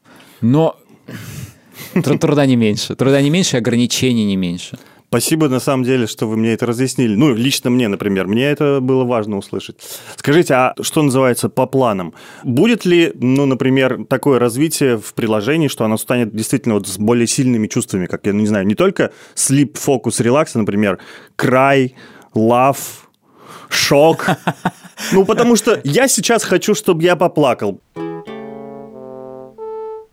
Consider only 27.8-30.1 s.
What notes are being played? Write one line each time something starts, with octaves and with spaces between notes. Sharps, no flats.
E3 E4 G#4
C#3 A3 G4
C3
A4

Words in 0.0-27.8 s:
Но тру- труда не меньше. Труда не меньше, ограничений не меньше. Спасибо, на самом деле, что вы мне это разъяснили. Ну, лично мне, например. Мне это было важно услышать. Скажите, а что называется по планам? Будет ли, ну, например, такое развитие в приложении, что оно станет действительно вот с более сильными чувствами, как, я не знаю, не только sleep, фокус, релакс, а, например, край, love, шок. Ну, потому что я сейчас хочу, чтобы я поплакал.